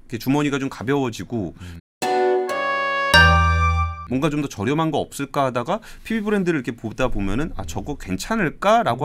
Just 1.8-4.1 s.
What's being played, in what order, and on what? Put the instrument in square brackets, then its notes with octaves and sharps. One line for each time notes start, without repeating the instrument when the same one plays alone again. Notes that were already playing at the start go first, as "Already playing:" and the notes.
[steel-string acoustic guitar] B3 D4 F#4
[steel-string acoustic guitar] G2 [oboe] C#5
[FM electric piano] E2 G5 [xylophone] D5 A#5 G6 [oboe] D6